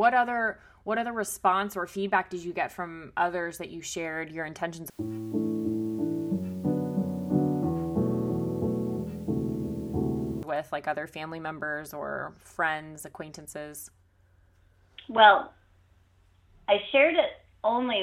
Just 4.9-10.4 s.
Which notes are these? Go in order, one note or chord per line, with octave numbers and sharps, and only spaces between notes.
A2
E3 A3 D4
A2
E3 A3 D4
F#2
D3 F#3 B3 D4
F#2
D3 F#3 B3 D4
E2
B2 F#3 A3
E2
B2 F#3 A3
E1
D2 C3 E3 A3
E1
D2 C3 E3 A3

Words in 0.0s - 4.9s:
What other what other response or feedback did you get from others that you shared your intentions